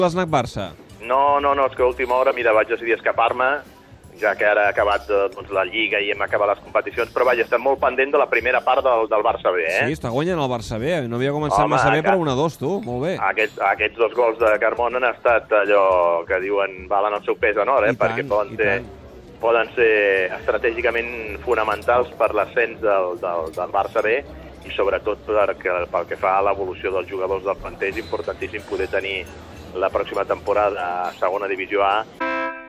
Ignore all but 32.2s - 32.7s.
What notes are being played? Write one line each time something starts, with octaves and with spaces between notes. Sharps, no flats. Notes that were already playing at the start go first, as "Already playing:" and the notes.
Already playing: C4 E4